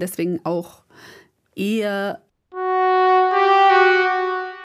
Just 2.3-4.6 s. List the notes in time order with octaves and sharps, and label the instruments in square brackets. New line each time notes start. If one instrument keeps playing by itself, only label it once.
[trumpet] F#4
G4
F#4